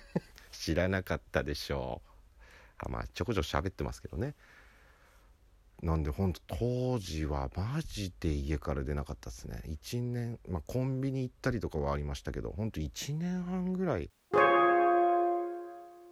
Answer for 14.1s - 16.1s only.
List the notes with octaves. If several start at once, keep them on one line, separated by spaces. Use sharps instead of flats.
F4 G#4 C5 C#5